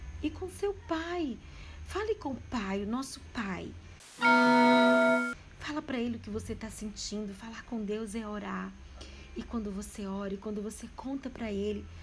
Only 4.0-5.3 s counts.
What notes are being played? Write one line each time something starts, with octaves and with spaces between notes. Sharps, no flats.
B3 E5 A#5 F6 C#7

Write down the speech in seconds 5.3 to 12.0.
Fala para ele o que você está sentindo. Falar com Deus é orar. E quando você ora, e quando você conta para ele